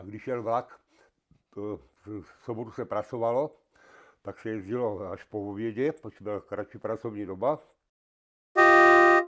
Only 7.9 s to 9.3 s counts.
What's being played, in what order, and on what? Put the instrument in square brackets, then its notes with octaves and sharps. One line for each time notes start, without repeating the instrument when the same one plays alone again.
[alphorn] F4 [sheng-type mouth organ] G4 D#5